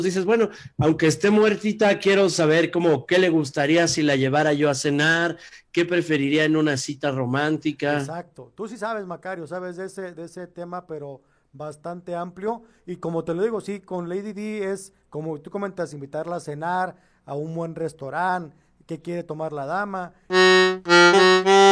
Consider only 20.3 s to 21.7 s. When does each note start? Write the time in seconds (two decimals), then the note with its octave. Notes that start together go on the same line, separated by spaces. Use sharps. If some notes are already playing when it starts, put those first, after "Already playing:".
20.31 F#3
20.89 F3
21.13 G3
21.16 F#3
21.45 G3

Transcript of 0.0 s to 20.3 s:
Dices, bueno, aunque esté muertita, quiero saber cómo qué le gustaría si la llevara yo a cenar, qué preferiría en una cita romántica. Exacto. Tú sí sabes, Macario, sabes de ese, de ese tema, pero bastante amplio. Y como te lo digo, sí, con Lady D es, como tú comentas, invitarla a cenar a un buen restaurante, que quiere tomar la dama.